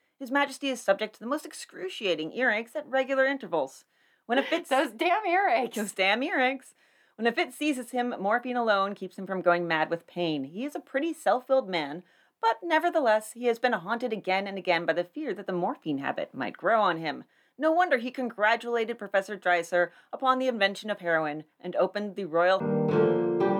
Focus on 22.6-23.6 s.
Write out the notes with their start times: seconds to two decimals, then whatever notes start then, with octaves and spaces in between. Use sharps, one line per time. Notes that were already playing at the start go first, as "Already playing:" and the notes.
Already playing: G2 D#3 A#3 D4
22.88 D3 F3 A#3
23.40 G3 D4 G4